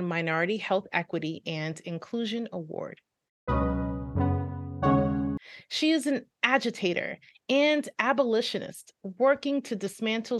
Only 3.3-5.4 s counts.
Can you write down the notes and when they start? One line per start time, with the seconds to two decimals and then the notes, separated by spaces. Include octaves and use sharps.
3.48 C#2 B2 F#3 C#4 B4 D#5
4.15 F#2 C#3 B3
4.82 D#2 C#3 G#3 C#4 C#5 F#5